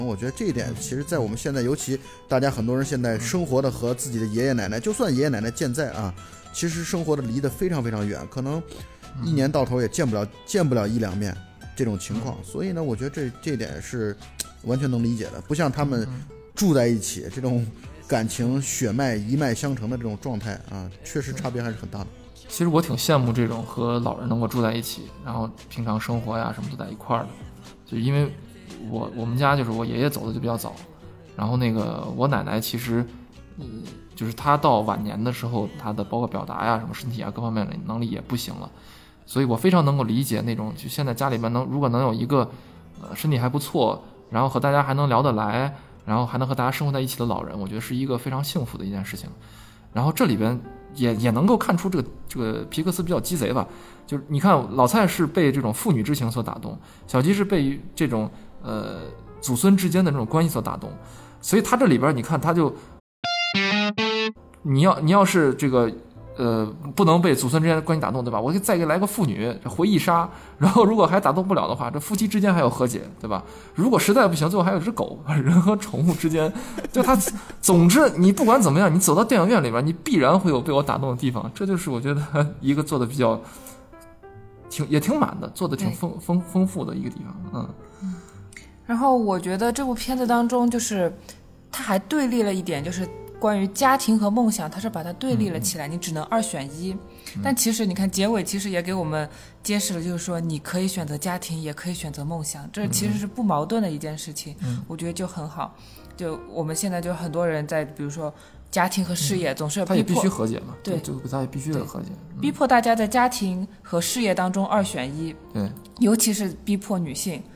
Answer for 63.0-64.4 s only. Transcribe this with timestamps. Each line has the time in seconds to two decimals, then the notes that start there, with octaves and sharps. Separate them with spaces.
63.24 F5
63.55 G3
63.71 G#3
63.98 A3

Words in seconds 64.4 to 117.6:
你要你要是这个呃不能被祖孙之间的关系打动对吧？我就再给来个父女回忆杀，然后如果还打动不了的话，这夫妻之间还有和解对吧？如果实在不行，最后还有只狗， 人和宠物之间，就他总之你不管怎么样，你走到电影院里边，你必然会有被我打动的地方，这就是我觉得一个做的比较。挺 也挺满的，做的挺丰丰丰富的一个地方，嗯，然后我觉得这部片子当中，就是它还对立了一点，就是关于家庭和梦想，它是把它对立了起来，你只能二选一。但其实你看结尾，其实也给我们揭示了，就是说你可以选择家庭，也可以选择梦想，这其实是不矛盾的一件事情。我觉得就很好。就我们现在就很多人在，比如说家庭和事业，总是要他也必须和解嘛，对就就他也必须得和解，嗯逼迫大家在家庭和事业当中二选一，对尤其是逼迫女性。